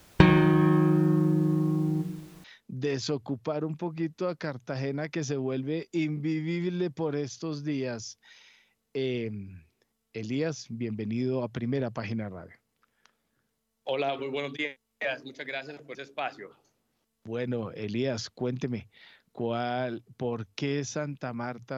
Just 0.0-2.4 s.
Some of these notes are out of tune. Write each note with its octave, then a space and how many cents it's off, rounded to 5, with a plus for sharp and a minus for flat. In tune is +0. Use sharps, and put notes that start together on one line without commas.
D#3 +0 F#3 -35